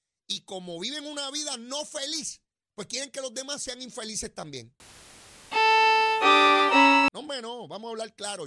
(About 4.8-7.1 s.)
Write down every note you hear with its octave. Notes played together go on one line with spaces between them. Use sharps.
A4
D4 G4 D6 D#6
C#4 A#5 B5 E6